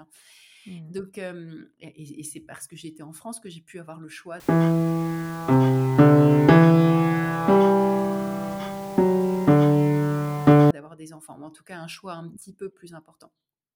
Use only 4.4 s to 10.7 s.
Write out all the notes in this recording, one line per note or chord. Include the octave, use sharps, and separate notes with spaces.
E3
C3
D3
E3
G3
F#3
D3
D3